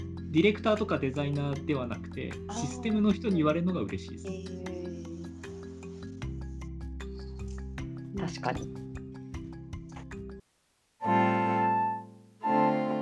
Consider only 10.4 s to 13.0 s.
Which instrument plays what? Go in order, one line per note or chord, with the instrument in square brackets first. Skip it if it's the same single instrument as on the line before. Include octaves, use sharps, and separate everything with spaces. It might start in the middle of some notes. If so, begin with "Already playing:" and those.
[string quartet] A2 G3 C4 F4 A4 [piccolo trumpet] A5
[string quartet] D3 A3 C4 F4 [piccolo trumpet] A5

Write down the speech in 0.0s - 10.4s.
ディレクターとかデザイナーではなくて、システムの人に言われるのが嬉しいです。え。ー。確かに。